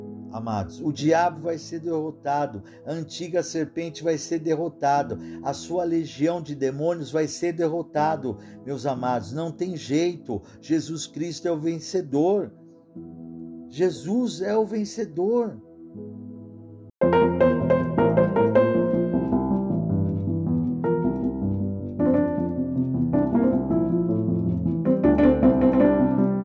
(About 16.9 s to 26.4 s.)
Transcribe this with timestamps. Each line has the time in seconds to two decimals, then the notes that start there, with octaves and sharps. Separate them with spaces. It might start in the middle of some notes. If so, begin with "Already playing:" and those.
17.01 F2 C5
17.13 A#4
17.22 F2
17.41 E2 C5
17.60 E1
17.70 C5
17.79 E1
17.98 A1 A#4
18.17 G3 C5
18.36 A2 A#4
18.55 A#2 C5
18.75 A#1
18.93 A#1
19.13 C2
19.32 C2
19.50 G3
19.70 A1
19.89 G2
20.08 G2
20.27 E3
20.47 E2
20.65 E1
20.84 F3 A#4
21.04 C2
21.23 C2
21.41 G2
21.60 G3
21.79 G1
21.99 F2 D4
22.05 C4
22.14 F2 D4
22.38 F2
22.56 C3
22.76 C3
22.94 E2
23.13 C2 D4
23.32 C2 A#3
23.42 C4
23.52 C2
23.70 A#1 E4
23.90 F3
24.09 A2
24.28 F2
24.46 F1
24.66 E3
24.85 G3 C4
25.04 D2 D4
25.18 D4
25.23 D3 C4
25.42 C2 C4
25.61 C2 C4
25.73 C4
25.80 G3 D4
25.99 C3
26.18 G3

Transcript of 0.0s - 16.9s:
amados. O diabo vai ser derrotado, a antiga serpente vai ser derrotado, a sua legião de demônios vai ser derrotado, meus amados. Não tem jeito. Jesus Cristo é o vencedor. Jesus é o vencedor.